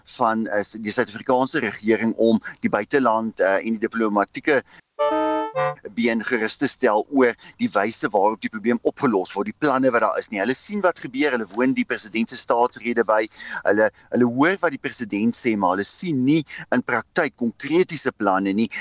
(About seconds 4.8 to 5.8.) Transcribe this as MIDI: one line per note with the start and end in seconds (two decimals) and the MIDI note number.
5.00 5.47 69
5.00 5.08 74
5.11 5.41 63
5.56 5.68 50
5.56 5.69 72